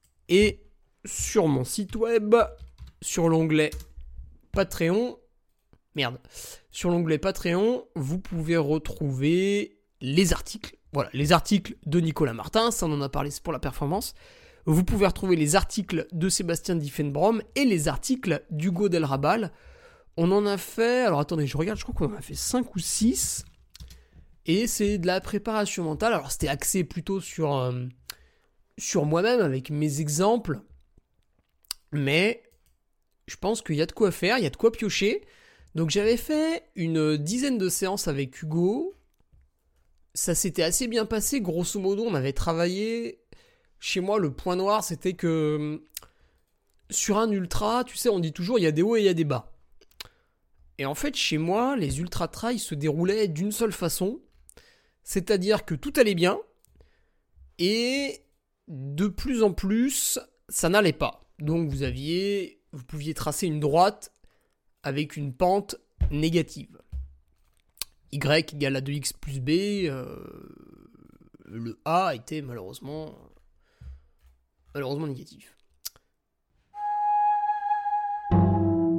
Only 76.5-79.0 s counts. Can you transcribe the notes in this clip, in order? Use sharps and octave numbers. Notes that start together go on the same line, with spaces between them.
G#5
G2 F3 E4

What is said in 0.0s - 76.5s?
et sur mon site web, sur l'onglet Patreon, merde, sur l'onglet Patreon, vous pouvez retrouver les articles. Voilà, les articles de Nicolas Martin, ça on en a parlé, c'est pour la performance. Vous pouvez retrouver les articles de Sébastien Diffenbrom et les articles d'Hugo Del Rabal. On en a fait, alors attendez, je regarde, je crois qu'on en a fait 5 ou 6. Et c'est de la préparation mentale. Alors c'était axé plutôt sur, euh, sur moi-même avec mes exemples. Mais je pense qu'il y a de quoi faire, il y a de quoi piocher. Donc j'avais fait une dizaine de séances avec Hugo. Ça s'était assez bien passé. Grosso modo, on avait travaillé. Chez moi, le point noir, c'était que sur un ultra, tu sais, on dit toujours il y a des hauts et il y a des bas. Et en fait, chez moi, les ultra trails se déroulaient d'une seule façon, c'est-à-dire que tout allait bien, et de plus en plus, ça n'allait pas. Donc vous aviez, vous pouviez tracer une droite avec une pente négative. Y égale à 2x plus b, euh, le A était malheureusement malheureusement négatif.